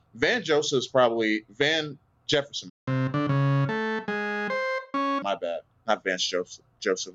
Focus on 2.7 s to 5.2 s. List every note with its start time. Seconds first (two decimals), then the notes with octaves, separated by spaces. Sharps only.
2.87 C3
3.14 D3
3.29 C#3
3.69 A3
4.08 G#3
4.50 C5
4.94 C#4